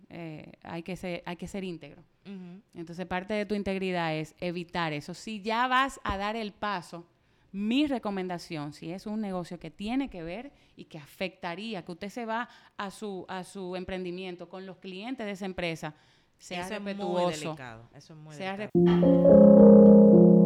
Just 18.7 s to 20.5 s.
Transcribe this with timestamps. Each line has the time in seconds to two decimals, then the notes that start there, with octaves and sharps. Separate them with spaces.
18.75 F3
19.02 C#4 C5
19.24 C#5
19.29 G#3 C5
19.57 G#3 A#4
19.85 G#3
20.13 F3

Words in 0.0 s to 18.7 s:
Eh, hay, que ser, hay que ser íntegro. Entonces parte de tu integridad es evitar eso. Si ya vas a dar el paso Mi recomendación, si es un negocio que tiene que ver y que afectaría, que usted se va a su, a su emprendimiento con los clientes de esa empresa, sea Eso es muy respetuoso. delicado, eso es muy sea delicado.